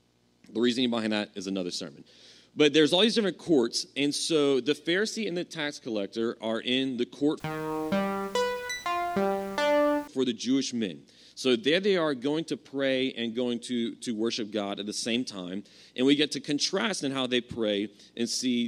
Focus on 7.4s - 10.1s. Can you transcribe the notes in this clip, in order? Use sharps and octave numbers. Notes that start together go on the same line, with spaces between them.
D#3
G3
B4
B6
F4
G3
D4